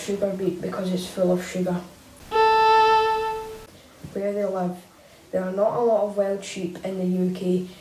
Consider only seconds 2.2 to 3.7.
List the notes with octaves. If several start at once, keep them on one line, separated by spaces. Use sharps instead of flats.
A4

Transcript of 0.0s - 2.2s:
sugar beet because it's full of sugar.